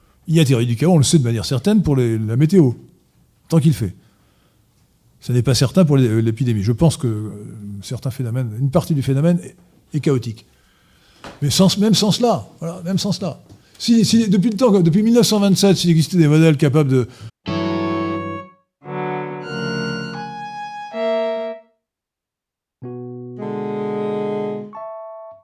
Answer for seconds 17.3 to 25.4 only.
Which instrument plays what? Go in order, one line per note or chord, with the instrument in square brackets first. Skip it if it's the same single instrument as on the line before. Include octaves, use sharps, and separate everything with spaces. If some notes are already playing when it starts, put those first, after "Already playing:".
[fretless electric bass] G2 E3 [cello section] F#3 [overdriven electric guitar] E4 A4 [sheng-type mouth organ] C#5
[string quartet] D3 F#3 B3
D2 C#3 F3 A#4 F6 F#6
G#5
A#3 A#4 E5
[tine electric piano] B2 B3 F#4
[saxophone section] D3 G#3
[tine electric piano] E5 A5 C#6